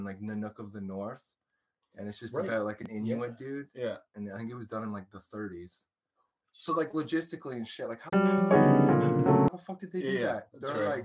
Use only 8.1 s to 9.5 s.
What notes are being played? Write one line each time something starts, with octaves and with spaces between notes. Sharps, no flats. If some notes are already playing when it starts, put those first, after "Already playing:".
F#3 G3
F3
D3 B3 D#4 G#4 C#5
C#3
A#2
C3
C#3 F#3 A3